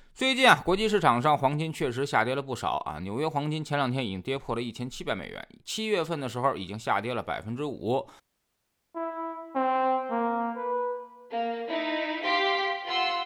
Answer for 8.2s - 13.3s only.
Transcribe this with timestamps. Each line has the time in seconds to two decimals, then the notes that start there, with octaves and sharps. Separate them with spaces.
8.95 E4
9.55 C4
10.11 A#3
10.56 B4
11.31 A#3
11.69 D#4 E4
12.24 G4 F5 C6 D6 B6
12.85 F4 F#5 C6 E6